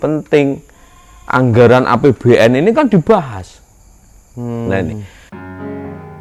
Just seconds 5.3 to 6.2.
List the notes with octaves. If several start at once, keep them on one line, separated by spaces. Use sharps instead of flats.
F#2
C#3 G#3 C#4
D#2